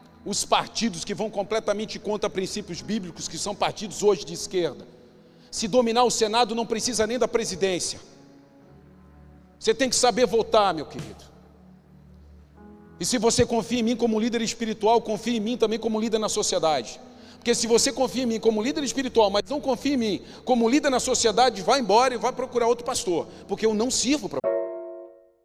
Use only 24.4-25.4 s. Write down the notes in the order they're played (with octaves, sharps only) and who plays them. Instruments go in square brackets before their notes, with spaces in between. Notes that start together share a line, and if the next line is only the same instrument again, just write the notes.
[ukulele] F4 A#4 C#5 E5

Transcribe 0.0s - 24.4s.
os partidos que vão completamente contra princípios bíblicos, que são partidos hoje de esquerda. Se dominar o Senado, não precisa nem da presidência. Você tem que saber votar, meu querido. E se você confia em mim como líder espiritual, confie em mim também como líder na sociedade. Porque se você confia em mim como líder espiritual, mas não confia em mim como líder na sociedade, vá embora e vá procurar outro pastor, porque eu não sirvo para